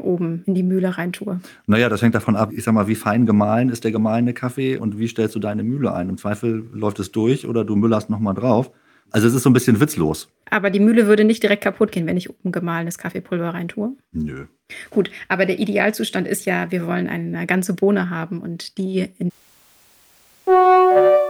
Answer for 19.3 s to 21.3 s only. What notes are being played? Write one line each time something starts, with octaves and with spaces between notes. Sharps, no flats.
F#4
D5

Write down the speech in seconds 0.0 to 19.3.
oben in die Mühle reintue? Naja, das hängt davon ab, ich sag mal, wie fein gemahlen ist der gemahlene Kaffee und wie stellst du deine Mühle ein? Im Zweifel läuft es durch oder du müllerst nochmal drauf. Also es ist so ein bisschen witzlos. Aber die Mühle würde nicht direkt kaputt gehen, wenn ich oben gemahlenes Kaffeepulver reintue? Nö. Gut, aber der Idealzustand ist ja, wir wollen eine ganze Bohne haben und die in